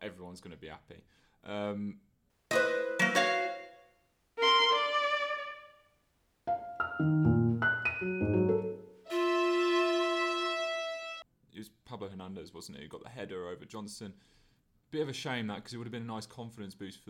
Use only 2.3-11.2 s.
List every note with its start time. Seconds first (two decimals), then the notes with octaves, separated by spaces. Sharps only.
2.51 E4 B4 C5 D#5
2.99 F#3 A#3
3.15 F#4 C#5 F5
4.38 A#4 C6
4.72 D5
6.47 F5
6.80 F6
6.99 D#3
7.25 A#2
7.62 F#6
7.85 D#7
8.01 F#3
8.21 G#2
8.33 F#3
8.49 A4
9.10 F4 E5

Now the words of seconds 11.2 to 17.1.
it was Pablo Hernandez, wasn't it? Who got the header over Johnstone. Bit of a shame that because it would have been a nice confidence boost for